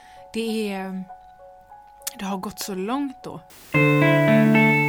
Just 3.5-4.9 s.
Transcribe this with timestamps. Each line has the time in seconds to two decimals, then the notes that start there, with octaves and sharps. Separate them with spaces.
3.74 D3 C5
4.02 E4
4.28 A3
4.55 A4